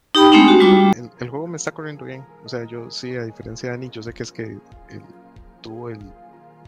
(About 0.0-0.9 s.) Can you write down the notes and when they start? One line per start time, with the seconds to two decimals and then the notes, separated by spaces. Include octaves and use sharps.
0.15 D#4 G4 G5 B5
0.32 G#3 A3 C4 D4 D#4
0.48 F#4
0.60 G3 F4 D6